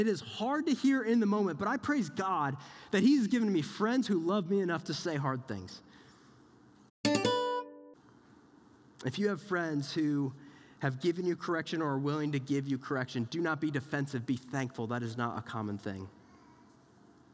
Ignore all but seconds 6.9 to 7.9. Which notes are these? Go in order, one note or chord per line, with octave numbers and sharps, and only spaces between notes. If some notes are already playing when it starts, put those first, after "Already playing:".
D4
G4
B4